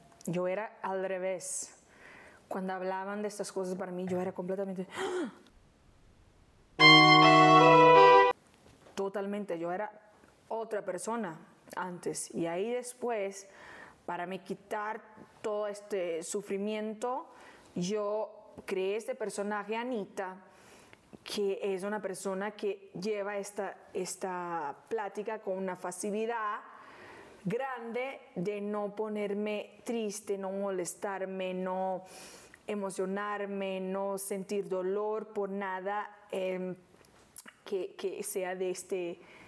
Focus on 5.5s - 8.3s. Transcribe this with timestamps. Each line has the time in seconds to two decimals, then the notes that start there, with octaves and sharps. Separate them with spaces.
6.80 D#3 F#4 C6
7.22 E5
7.60 B4
7.96 G4